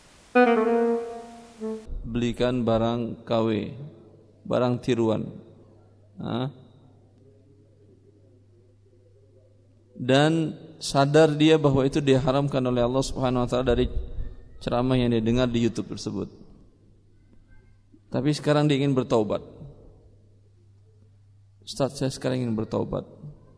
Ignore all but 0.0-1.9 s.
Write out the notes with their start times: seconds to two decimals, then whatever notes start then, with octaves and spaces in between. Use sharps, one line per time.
0.35 B3
0.46 A#3
0.56 A3
0.65 A#3
1.61 A3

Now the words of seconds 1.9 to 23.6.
belikan barang KW, barang tiruan. Dan sadar dia bahwa itu diharamkan oleh Allah Subhanahu wa taala dari ceramah yang dia dengar di YouTube tersebut. Tapi sekarang dia ingin bertobat. Ustaz, saya sekarang ingin bertobat.